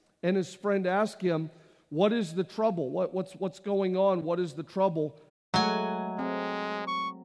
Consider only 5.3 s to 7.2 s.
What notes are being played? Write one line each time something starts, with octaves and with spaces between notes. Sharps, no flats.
F#3 G#3 A3 F#5 G#5
G#3 C4
C#6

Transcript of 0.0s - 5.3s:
and his friend asked him, What is the trouble? What, what's, what's going on? What is the trouble?